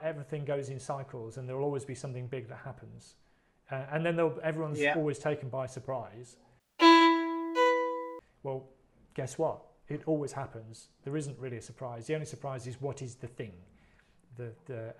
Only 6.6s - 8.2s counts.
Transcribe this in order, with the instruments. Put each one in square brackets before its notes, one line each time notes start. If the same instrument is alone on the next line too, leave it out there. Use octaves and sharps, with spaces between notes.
[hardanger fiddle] E4
B4